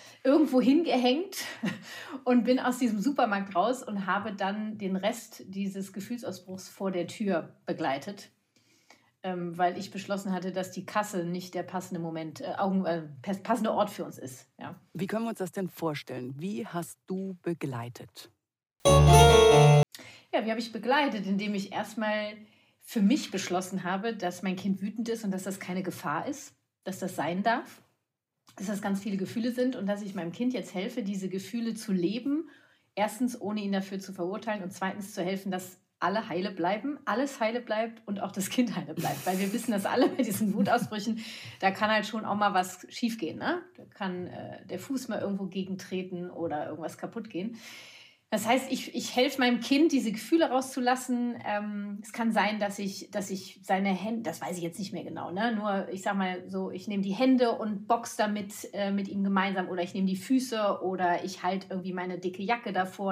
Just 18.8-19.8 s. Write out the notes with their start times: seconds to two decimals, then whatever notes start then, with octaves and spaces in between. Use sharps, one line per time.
18.86 D2 C#5
19.07 F3
19.13 A4
19.19 A#4
19.30 A3
19.51 D3